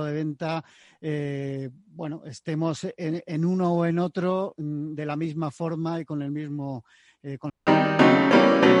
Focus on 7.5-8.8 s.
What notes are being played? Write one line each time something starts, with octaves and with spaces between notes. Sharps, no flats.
D#3 G3 C4 D#4
C#3 F#3 A3 C4 D#4
E3 G3 A#3 C#4
B2 F#3 A3 C#4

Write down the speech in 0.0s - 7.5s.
de venta, eh, bueno, estemos en, uno o en otro mm, de la misma forma y con el mismo, con